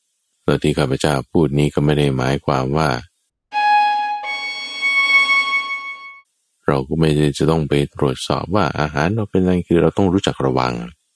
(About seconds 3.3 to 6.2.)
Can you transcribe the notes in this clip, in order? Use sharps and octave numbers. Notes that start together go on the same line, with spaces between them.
G#5
C#6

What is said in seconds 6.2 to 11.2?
เราก็ไม่ได้จะต้องไปตรวจสอบว่าอาหารเราเป็นอะไรคือเราต้องรู้จักระวัง